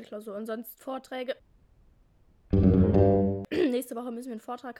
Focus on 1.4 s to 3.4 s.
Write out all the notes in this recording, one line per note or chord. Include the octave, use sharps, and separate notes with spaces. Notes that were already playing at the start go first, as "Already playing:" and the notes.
G2
F#2
F#2
G#2
G2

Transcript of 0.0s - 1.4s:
Klausur. Und sonst Vorträge.